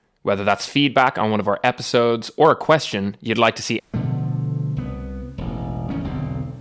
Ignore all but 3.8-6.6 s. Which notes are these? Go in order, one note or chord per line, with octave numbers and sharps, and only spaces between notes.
B2 D3 F3 A3
C2 B3
E1 A1
G1 E2 D#3 C#4
E1 B1 D3 C4